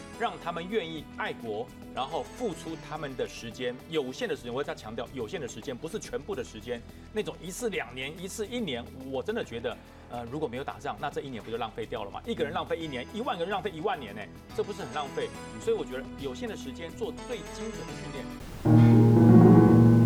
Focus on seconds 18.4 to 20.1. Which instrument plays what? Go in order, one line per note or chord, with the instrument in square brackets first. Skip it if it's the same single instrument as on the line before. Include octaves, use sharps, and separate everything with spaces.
[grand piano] A#2 [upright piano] D#3
[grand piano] G#3 D#4
[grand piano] A#2 [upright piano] E3
[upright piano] F#3
[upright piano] F#3 [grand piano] G#3 D#4
[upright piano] E3
[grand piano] A#2